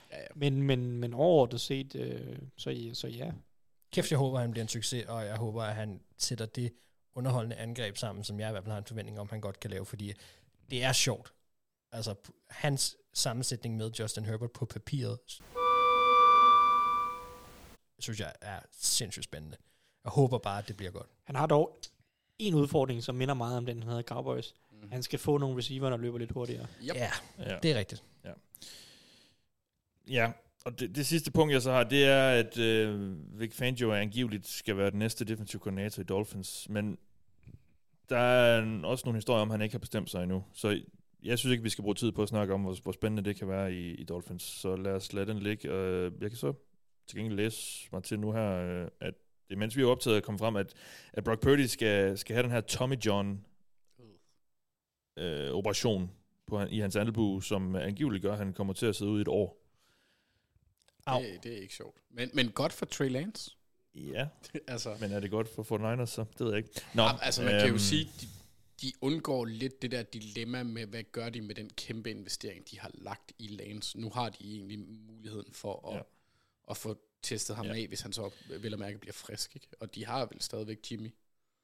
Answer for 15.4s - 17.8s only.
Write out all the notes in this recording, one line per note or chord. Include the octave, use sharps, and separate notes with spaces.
B4 D6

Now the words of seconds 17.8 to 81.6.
synes jeg er sindssygt spændende. Jeg håber bare, at det bliver godt. Han har dog en udfordring, som minder meget om den, han havde i Cowboys. Mm. Han skal få nogle receiver, der løber lidt hurtigere. Yep. Ja, Ja. det er rigtigt. Ja, og det, det sidste punkt, jeg så har, det er, at øh, Vic Fangio angiveligt skal være den næste defensive koordinator i Dolphins, men der er også nogle historier om, at han ikke har bestemt sig endnu. Så jeg synes ikke, vi skal bruge tid på at snakke om, hvor, hvor spændende det kan være i, i Dolphins. Så lad os lade den ligge. Jeg kan så til gengæld læse mig til nu her, øh, at det, mens vi er optaget, er kommet frem, at, at Brock Purdy skal, skal have den her Tommy John øh, operation på, i hans albue, som angiveligt gør, at han kommer til at sidde ud i et år. Au. Det, det er ikke sjovt. Men, men godt for Trey Lance. Ja, altså, men er det godt for 49ers, så det ved jeg ikke. Nå, altså man kan jo øhm, sige, de, de undgår lidt det der dilemma med, hvad gør de med den kæmpe investering, de har lagt i Lance. Nu har de egentlig muligheden for at, ja. at få testet ham Ja. ja. af, hvis han så vel og mærke bliver frisk. Ikke? Og de har vel stadigvæk Jimmy.